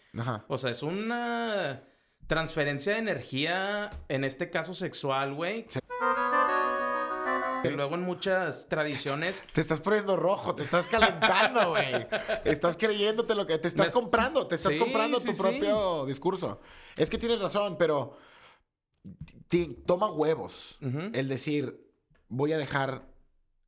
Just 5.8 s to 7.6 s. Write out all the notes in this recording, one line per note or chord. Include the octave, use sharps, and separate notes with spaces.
B4
B3 A#4 C5
B3 B4 C#5
D4 C5 D5
F#4 C#5 D#5
B3
B3
D#4
F#4
C4 D5 E5
C4 E5 F#5